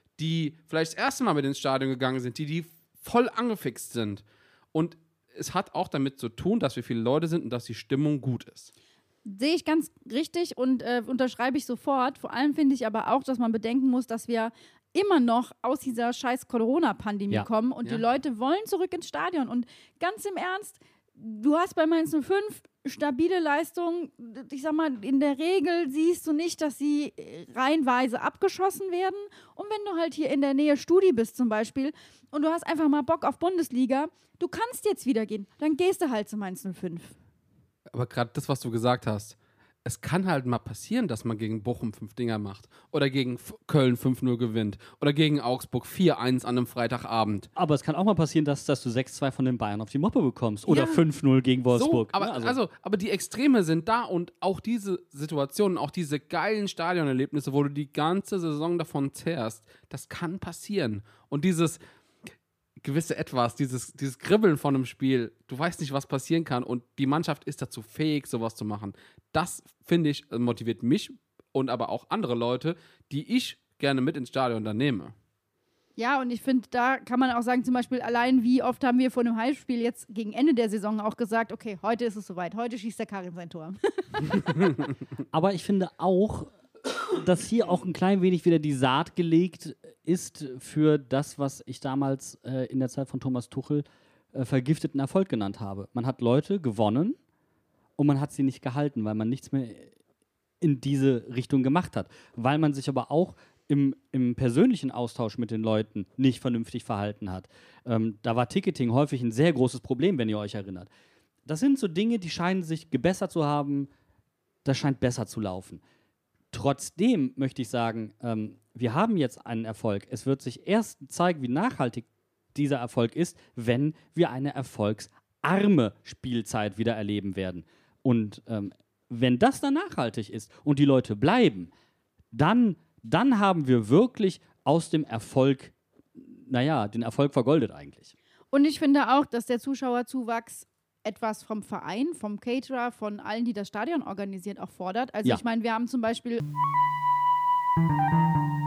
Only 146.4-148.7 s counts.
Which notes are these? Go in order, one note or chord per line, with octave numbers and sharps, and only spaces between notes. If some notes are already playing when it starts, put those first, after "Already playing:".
Already playing: D3
B5
C#6
B5
E3
D3 A#5
G5
E3 A#5
D3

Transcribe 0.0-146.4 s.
die vielleicht das erste Mal mit ins Stadion gegangen sind, die, die voll angefixt sind. Und es hat auch damit zu tun, dass wir viele Leute sind und dass die Stimmung gut ist. Sehe ich ganz richtig und äh, unterschreibe ich sofort. Vor allem finde ich aber auch, dass man bedenken muss, dass wir immer noch aus dieser scheiß Corona-Pandemie Ja. kommen und Ja. die Leute wollen zurück ins Stadion. Und ganz im Ernst, du hast bei Mainz 05 stabile Leistungen. Ich sag mal, in der Regel siehst du nicht, dass sie reihenweise abgeschossen werden. Und wenn du halt hier in der Nähe Studi bist zum Beispiel und du hast einfach mal Bock auf Bundesliga, du kannst jetzt wieder gehen, dann gehst du halt zu Mainz 05. Aber gerade das, was du gesagt hast, es kann halt mal passieren, dass man gegen Bochum fünf Dinger macht oder gegen F Köln 5-0 gewinnt oder gegen Augsburg 4-1 an einem Freitagabend. Aber es kann auch mal passieren, dass, dass du 6-2 von den Bayern auf die Moppe bekommst. Oder Ja. 5-0 gegen Wolfsburg. So, aber, Ja, also, aber die Extreme sind da und auch diese Situationen, auch diese geilen Stadionerlebnisse, wo du die ganze Saison davon zehrst, das kann passieren. Und dieses gewisse Etwas, dieses, dieses Kribbeln von einem Spiel, du weißt nicht, was passieren kann und die Mannschaft ist dazu fähig, sowas zu machen. Das, finde ich, motiviert mich und aber auch andere Leute, die ich gerne mit ins Stadion dann nehme. Ja, und ich finde, da kann man auch sagen, zum Beispiel allein, wie oft haben wir vor einem Heimspiel jetzt gegen Ende der Saison auch gesagt, okay, heute ist es soweit, heute schießt der Karim sein Tor. Aber ich finde auch, dass hier auch ein klein wenig wieder die Saat gelegt ist für das, was ich damals äh, in der Zeit von Thomas Tuchel äh, vergifteten Erfolg genannt habe. Man hat Leute gewonnen und man hat sie nicht gehalten, weil man nichts mehr in diese Richtung gemacht hat. Weil man sich aber auch im, im persönlichen Austausch mit den Leuten nicht vernünftig verhalten hat. Ähm, da war Ticketing häufig ein sehr großes Problem, wenn ihr euch erinnert. Das sind so Dinge, die scheinen sich gebessert zu haben. Das scheint besser zu laufen. Trotzdem möchte ich sagen, ähm, wir haben jetzt einen Erfolg. Es wird sich erst zeigen, wie nachhaltig dieser Erfolg ist, wenn wir eine erfolgsarme Spielzeit wieder erleben werden. Und ähm, wenn das dann nachhaltig ist und die Leute bleiben, dann, dann haben wir wirklich aus dem Erfolg, naja, den Erfolg vergoldet eigentlich. Und ich finde auch, dass der Zuschauerzuwachs etwas vom Verein, vom Caterer, von allen, die das Stadion organisiert, auch fordert. Also Ja. ich meine, wir haben zum Beispiel